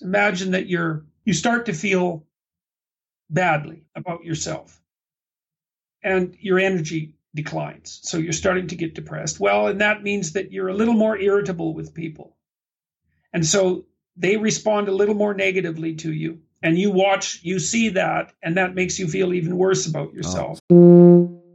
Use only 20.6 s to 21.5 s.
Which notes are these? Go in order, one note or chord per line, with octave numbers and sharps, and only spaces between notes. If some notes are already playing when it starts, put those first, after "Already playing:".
F3